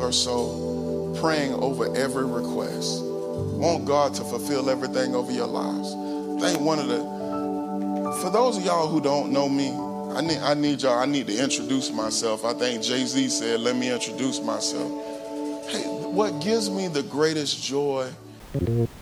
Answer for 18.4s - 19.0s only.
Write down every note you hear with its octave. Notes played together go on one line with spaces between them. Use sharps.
C#3
F2
A#2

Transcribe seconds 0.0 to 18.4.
or so, praying over every request. Want God to fulfill everything over your lives. Think one of the, for those of y'all who don't know me, I need, I need y'all, I need to introduce myself. I think Jay Z said, let me introduce myself. Hey, what gives me the greatest joy